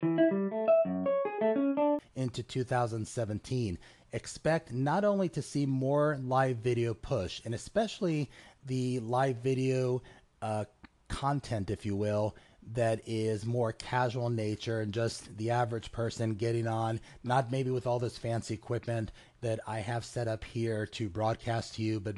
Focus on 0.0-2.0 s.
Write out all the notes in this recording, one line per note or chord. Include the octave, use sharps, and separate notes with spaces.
E3
E4
G3
A3
E5
F#2
C#5
G#4
A3
C#4
D4